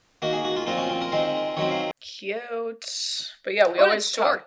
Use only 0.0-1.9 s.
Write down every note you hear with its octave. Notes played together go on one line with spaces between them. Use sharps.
D#3 A#3 F#4
G#4
F#4
F4
A#2 F3 C4 F4
C#4
C4
A#4
D#3 G#3 C4 C5
D#3 F#3 C4 C#5
F5